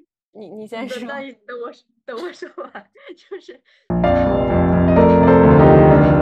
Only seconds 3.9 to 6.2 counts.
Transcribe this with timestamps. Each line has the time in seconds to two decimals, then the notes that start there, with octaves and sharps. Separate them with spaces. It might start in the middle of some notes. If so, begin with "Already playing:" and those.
Already playing: A#1
4.04 F2 D5 F5
4.26 F1
4.50 F2
4.73 F2
4.88 D#5
4.96 A3 A#4 D5
5.20 C3 D5
5.27 A4 C5
5.43 D2
5.50 F4
5.59 D#4 G4
5.67 D#3
5.90 F1 D4 F4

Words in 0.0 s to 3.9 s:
你你先说，等等我等我说完， 就是